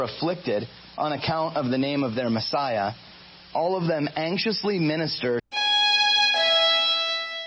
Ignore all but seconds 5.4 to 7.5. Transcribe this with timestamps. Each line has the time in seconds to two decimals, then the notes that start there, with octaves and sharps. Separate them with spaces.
5.53 G#5
6.36 E5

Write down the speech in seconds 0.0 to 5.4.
afflicted on account of the name of their Messiah, all of them anxiously minister